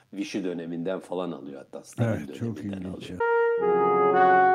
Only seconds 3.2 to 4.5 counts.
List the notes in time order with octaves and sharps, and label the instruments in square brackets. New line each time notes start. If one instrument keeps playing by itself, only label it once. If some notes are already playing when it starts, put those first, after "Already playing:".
Already playing: [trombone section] A#4
F2 C#3 F#3 G#4
F#4